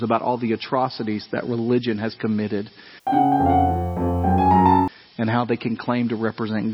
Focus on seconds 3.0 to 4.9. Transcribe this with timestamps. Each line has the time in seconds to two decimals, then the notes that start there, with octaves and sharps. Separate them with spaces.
3.07 G5
3.12 C#3 F#5
3.32 G5
3.40 F2
3.46 F5
3.49 F#5
3.68 F3
3.96 F2
4.24 F#2 G5
4.38 G#5
4.51 F#2 A#5
4.66 A5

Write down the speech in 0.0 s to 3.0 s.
about all the atrocities that religion has committed